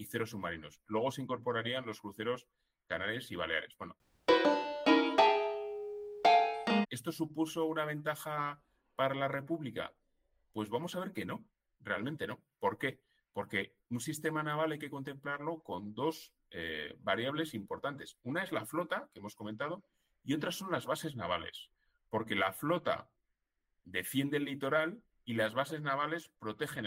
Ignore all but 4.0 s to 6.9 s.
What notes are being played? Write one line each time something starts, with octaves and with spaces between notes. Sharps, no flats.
E4 F#4 B4 C5
D4
C#4 D#4 E4 A#4
G#4 E5 G5 A5 A#5
A4 F5 G5 G#5
G#3 A#3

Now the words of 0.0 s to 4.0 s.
cero submarinos. Luego se incorporarían los cruceros Canarias y Baleares. Bueno,